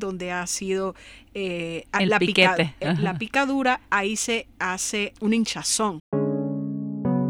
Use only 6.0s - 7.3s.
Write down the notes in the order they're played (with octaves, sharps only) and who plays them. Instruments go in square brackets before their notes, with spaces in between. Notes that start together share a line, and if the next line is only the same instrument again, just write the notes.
[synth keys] D3 G#3 C#4
C#3 F#3 B3